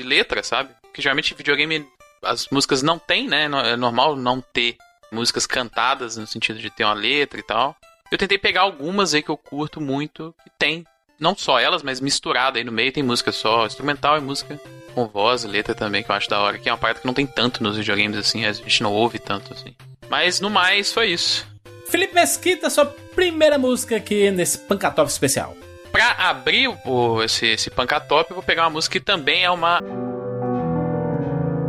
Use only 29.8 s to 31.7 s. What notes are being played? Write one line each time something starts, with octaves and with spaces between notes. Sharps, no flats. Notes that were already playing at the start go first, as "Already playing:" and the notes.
Already playing: G3 B3
B2
B2
B3
B2
E2
D4
A#3
C#3
E2
B3